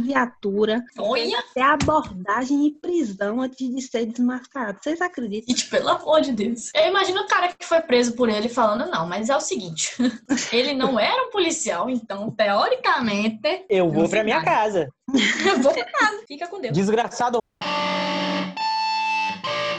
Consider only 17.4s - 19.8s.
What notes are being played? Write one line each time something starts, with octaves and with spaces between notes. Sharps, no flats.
F#2 D4
G2 A5
F3 D5